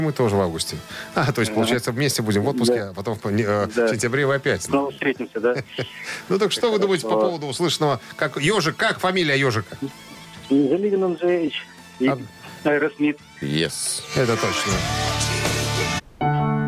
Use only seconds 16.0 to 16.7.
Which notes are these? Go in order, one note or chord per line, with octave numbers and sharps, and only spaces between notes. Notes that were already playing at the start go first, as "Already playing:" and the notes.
D3 F#5
A3